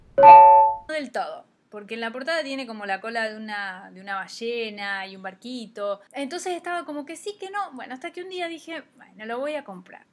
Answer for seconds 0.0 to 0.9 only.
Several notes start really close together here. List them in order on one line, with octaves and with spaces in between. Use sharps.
C#5 A5 F5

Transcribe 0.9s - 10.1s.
del todo. Porque en la portada tiene como la cola de una, de una ballena y un barquito. Entonces estaba como que sí, que no. Bueno, hasta que un día dije, bueno, lo voy a comprar.